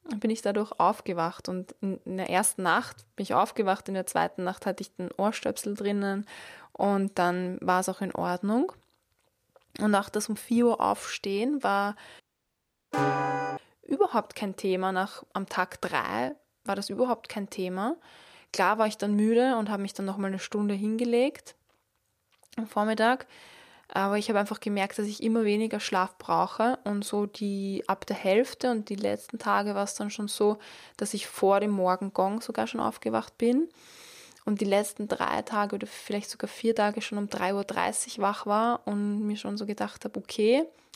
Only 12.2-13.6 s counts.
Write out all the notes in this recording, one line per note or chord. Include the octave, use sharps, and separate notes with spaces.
C#3 D4 G4 G#4 B4